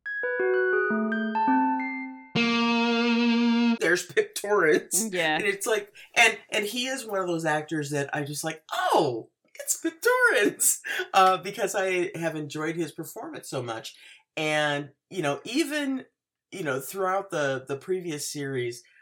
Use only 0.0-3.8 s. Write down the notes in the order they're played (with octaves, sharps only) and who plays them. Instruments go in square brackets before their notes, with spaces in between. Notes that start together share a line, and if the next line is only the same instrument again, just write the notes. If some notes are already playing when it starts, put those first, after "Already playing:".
[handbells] G#6
B4
F#4
F#6
G#4
A3
G6
A5
C4
C7
[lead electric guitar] A#3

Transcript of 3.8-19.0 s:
There's Pip Torrens. Yeah. And it's like, and and he is one of those actors that I just like. Oh, it's Pip Torrens, uh, because I have enjoyed his performance so much, and you know, even you know, throughout the the previous series,